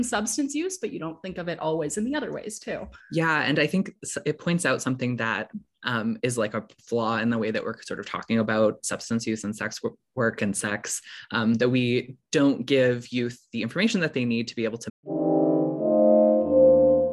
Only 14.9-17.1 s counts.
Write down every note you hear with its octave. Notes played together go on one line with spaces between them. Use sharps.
D3 E3 C4 D#4 G4 D5
A3 D#4 F4 C5 D#5
E2 A#3 D4 C5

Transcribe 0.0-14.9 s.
substance use, but you don't think of it always in the other ways too. Yeah. And I think it points out something that um, is like a flaw in the way that we're sort of talking about substance use and sex work and sex, um, that we don't give youth the information that they need to be able to